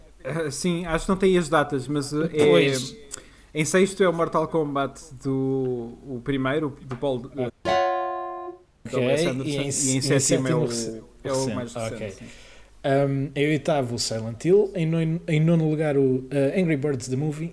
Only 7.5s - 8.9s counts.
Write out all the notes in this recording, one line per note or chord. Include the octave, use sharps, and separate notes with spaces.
F4 C#5 E5 F#5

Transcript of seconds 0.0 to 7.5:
sim, acho que não tem as datas, mas uh, é. Em sexto é o Mortal Kombat do o primeiro, do Paul okay.